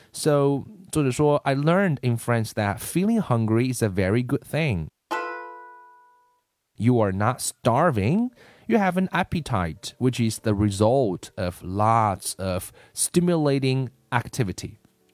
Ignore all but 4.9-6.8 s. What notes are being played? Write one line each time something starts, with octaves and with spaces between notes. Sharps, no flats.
F4 A4 B4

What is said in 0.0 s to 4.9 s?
So, 作者说, I learned in France that feeling hungry is a very good thing.